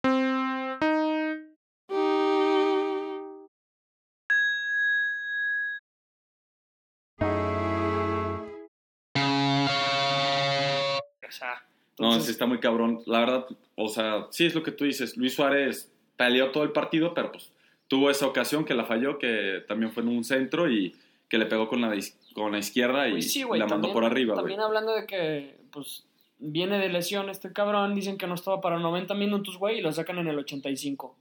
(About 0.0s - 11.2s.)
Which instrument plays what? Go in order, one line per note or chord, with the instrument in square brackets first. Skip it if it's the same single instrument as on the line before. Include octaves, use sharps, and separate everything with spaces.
[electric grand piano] C4
D#4
[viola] D#4 G4
[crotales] G#6
[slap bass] F#2 [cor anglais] A3 [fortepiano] D#4 [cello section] E4 G#4
[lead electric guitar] C#3
C#5 F5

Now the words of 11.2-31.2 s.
O sea, No, entonces, sí está muy cabrón. La verdad, o sea, sí es lo que tú dices. Luis Suárez peleó todo el partido, pero pues tuvo esa ocasión que la falló, que también fue en un centro y que le pegó con la, con la izquierda y pues sí, güey, la mandó también- por arriba. También hablando de que, pues, viene de lesión este cabrón, dicen que no estaba para 90 minutos, güey, y lo sacan en el 85.